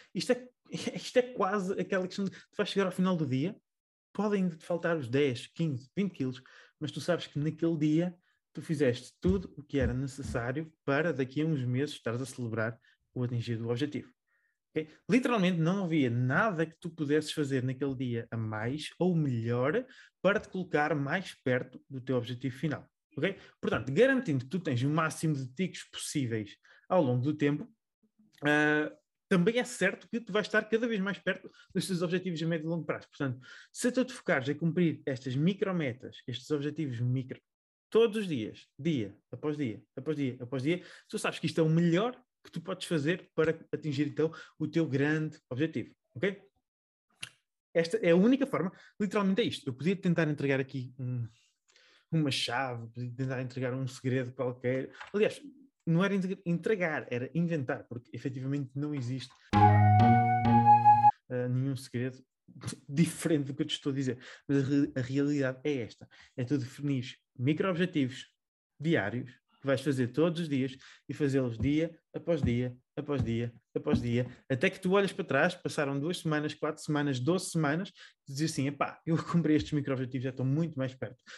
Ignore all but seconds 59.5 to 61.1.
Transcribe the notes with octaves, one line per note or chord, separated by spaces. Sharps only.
G#2 G#5
F#5
D#5
F#5
A#2
A#2 G#5